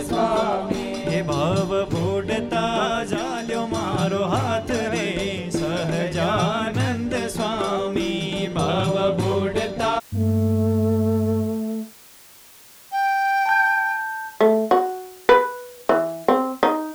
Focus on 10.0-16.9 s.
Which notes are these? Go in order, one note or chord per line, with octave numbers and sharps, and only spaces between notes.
G2 A3 A#3
G5
A5 G6
A3
F#4
B4
E3
C4
D#4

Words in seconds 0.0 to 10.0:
સ્વામી